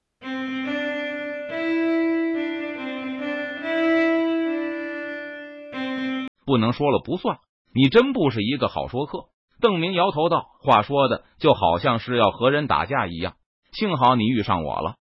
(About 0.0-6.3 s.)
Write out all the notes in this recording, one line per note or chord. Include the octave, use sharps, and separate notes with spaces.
C4
D4
E4
D4
C4
D4
E4
D4
C4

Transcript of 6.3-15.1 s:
不能说了不算。你真不是一个好说客。邓明摇头道：“话说的就好像是要和人打架一样。幸好你遇上我了。